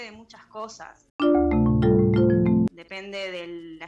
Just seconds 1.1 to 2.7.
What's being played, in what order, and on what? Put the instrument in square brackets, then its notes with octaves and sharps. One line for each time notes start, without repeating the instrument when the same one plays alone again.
[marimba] D4 F4 D5
D2
C3 A3
A2
G3 F4 A4
A2
A3 F4 C5
F3
A3 C4